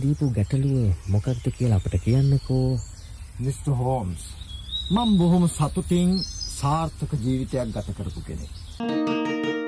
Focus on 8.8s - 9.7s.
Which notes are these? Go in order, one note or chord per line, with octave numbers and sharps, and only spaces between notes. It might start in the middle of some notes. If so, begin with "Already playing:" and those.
Already playing: A#3
D#4
A#3
A#4
A#4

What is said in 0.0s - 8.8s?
දීපු ගැටලුව මොකක්ද කියලා අපට කියන්නකෝ. මිස්ටර් හෝම්ස් මම බොහොම සතුටින් සාර්ථක ජීවිතයක් ගත කරපු කෙනෙක්.